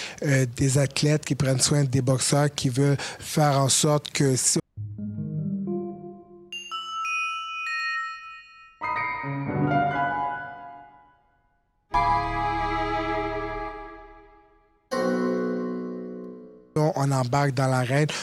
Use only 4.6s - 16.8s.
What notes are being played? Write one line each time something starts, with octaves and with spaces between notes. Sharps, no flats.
G#2
G#3
D#3
G3
F4
F7
E6
D#7
A#6
A#6
A#5 B5 D#6 C7
A#6 C#7 D7
C#3
G2 B2 D3 B3
F5 F#5 F6
G#5 B5 F#6
D1 E4 G#4 F5 G#5 B5 D6 C7
B1 C4 F#4 B4 C5 F#5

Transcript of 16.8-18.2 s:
on, embarque dans l'arène,